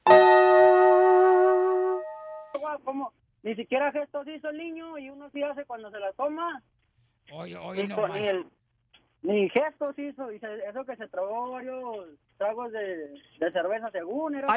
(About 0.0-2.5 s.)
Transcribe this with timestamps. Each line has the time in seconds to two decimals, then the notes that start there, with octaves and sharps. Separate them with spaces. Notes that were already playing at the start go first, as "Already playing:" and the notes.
0.07 F#4 D#5 A5